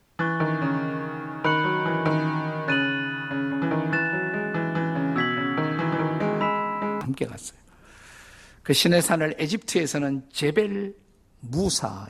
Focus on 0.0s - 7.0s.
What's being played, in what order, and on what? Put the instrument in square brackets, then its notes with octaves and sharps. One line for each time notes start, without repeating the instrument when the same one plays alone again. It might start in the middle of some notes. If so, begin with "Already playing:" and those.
[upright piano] E3 [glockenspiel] C#6 F#6 A6
[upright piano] D#3
C#3
[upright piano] D#3 [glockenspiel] B5 F#6 C#7 F#7
[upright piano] F#3
E3
D#3
[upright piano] C#3 [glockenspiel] F#6 A6 D#7 F#7
[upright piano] C#3
C#3
E3
D#3
[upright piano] E3 [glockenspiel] F#6 A6 E7
[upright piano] F#3
G#3
E3
E3
C#3
[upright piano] B2 [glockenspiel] E6 G#6 B6 F#7
[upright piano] C#3
D#3
E3
E3
D#3
G#3
[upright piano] G#3 [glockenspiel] B5 E6 B6 E7
[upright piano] G#3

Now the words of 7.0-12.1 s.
함께 갔어요. 그 신해산을 에집트에서는 제벨 무사